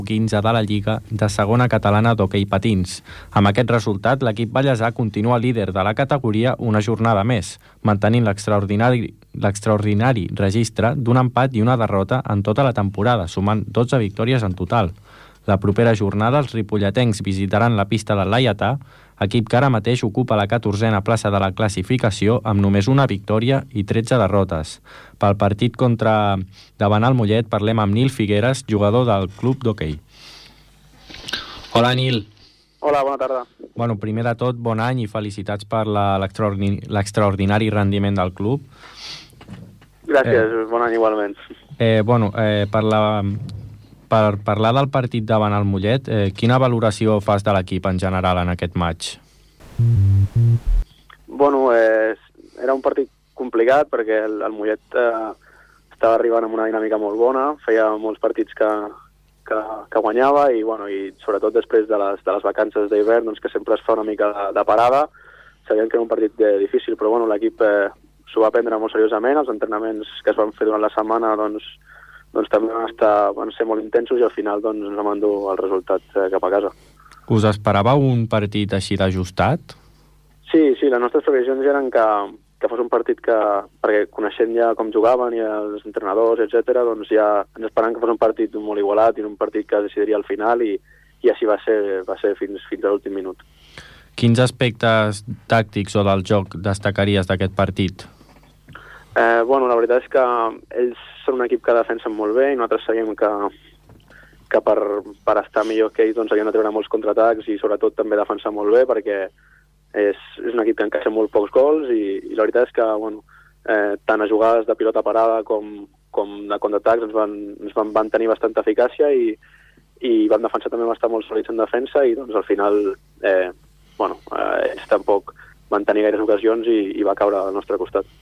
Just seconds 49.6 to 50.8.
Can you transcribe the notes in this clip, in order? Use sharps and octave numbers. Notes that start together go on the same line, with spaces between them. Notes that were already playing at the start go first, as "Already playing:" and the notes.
A#2
G2
A#2
D#1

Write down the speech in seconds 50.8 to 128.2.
Bueno, eh, era un partit complicat perquè el, el Mollet eh, estava arribant amb una dinàmica molt bona, feia molts partits que, que, que guanyava i, bueno, i sobretot després de les, de les vacances d'hivern, doncs, que sempre es fa una mica de, de parada, sabíem que era un partit de, difícil, però bueno, l'equip eh, s'ho va prendre molt seriosament, els entrenaments que es van fer durant la setmana doncs, doncs també van, estar, van ser molt intensos i al final doncs, ens vam endur el resultat eh, cap a casa. Us esperàveu un partit així d'ajustat? Sí, sí, les nostres previsions eren que, que fos un partit que, perquè coneixent ja com jugaven i els entrenadors, etc, doncs ja ens esperàvem que fos un partit molt igualat i un partit que es decidiria al final i, i així va ser, va ser fins, fins a l'últim minut. Quins aspectes tàctics o del joc destacaries d'aquest partit? Eh, bueno, la veritat és que ells són un equip que defensen molt bé i nosaltres sabíem que, que per, per estar millor que ells doncs, havien de treure molts contraatacs i sobretot també defensar molt bé perquè és, és un equip que encaixa molt pocs gols i, i la veritat és que bueno, eh, tant a jugades de pilota parada com, com de contraatacs ens, van, ens van, van tenir bastanta eficàcia i, i vam defensar també vam estar molt sòlids en defensa i doncs al final eh, bueno, eh, ells tampoc van tenir gaires ocasions i, i va caure al nostre costat.